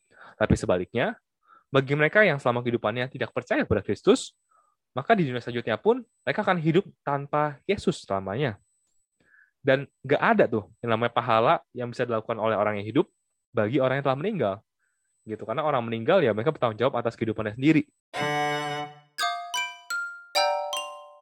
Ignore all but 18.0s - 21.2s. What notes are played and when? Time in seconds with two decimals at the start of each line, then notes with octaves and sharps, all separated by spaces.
18.13 D3 F#5
19.18 F5 D6 D#6 G6 G#6
19.54 B5 G6 D7
19.90 F6
20.35 D5 F#5 G5 A#5 E6 G6
20.73 C6 F7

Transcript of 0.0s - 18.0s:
Tapi sebaliknya, bagi mereka yang selama kehidupannya tidak percaya kepada Kristus, maka di dunia selanjutnya pun mereka akan hidup tanpa Yesus selamanya. Dan gak ada tuh yang namanya pahala yang bisa dilakukan oleh orang yang hidup bagi orang yang telah meninggal. Gitu karena orang meninggal ya mereka bertanggung jawab atas kehidupannya sendiri